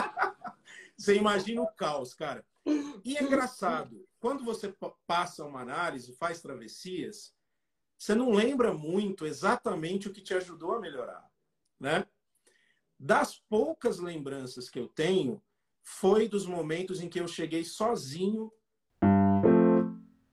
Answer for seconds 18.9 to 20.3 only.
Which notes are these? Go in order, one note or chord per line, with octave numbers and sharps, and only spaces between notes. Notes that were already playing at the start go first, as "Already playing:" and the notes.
G2
F3 A3 C4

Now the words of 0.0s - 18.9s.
Você imagina o caos, cara. E é engraçado, quando você passa uma análise, faz travessias, você não lembra muito exatamente o que te ajudou a melhorar, né? Das poucas lembranças que eu tenho, foi dos momentos em que eu cheguei sozinho